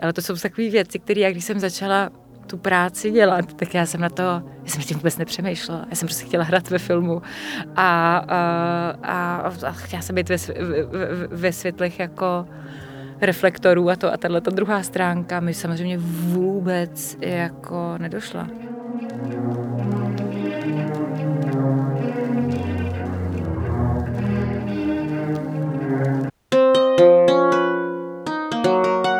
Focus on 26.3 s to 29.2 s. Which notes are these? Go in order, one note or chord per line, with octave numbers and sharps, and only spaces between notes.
C4
D#5
F3
C#4
B4
D#4
A#3
F#3
A#4
F#5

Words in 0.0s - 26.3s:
Ale to jsou takové věci, které já když jsem začala tu práci dělat, tak já jsem na to, já jsem tím vůbec nepřemýšlela. Já jsem prostě chtěla hrát ve filmu a, a, a, a chtěla jsem být ve, ve, ve světlech jako reflektorů a to a tahle druhá stránka mi samozřejmě vůbec jako nedošla.